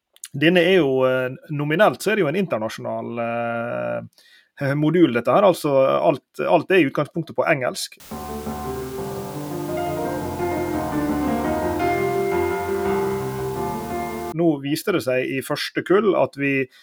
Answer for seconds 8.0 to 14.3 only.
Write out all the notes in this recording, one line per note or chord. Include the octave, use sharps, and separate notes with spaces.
D2
A3
D2
C3
C3
G1
G1
D3
F3
F2 D#5
F5
D3 D#5
A#4
F1 C5
F2
F2 F4
D#4
F1 F4
D2 D#4
D3 D4
D2
C4
D2 A#3
F2 D#4
F2
C3 F4
G3
G3
F2
F2
G3
C2
C2
C3
C2
D#2 F4
A3
D#2 F4
A3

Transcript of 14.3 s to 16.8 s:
Nå viste det seg i første kull at vi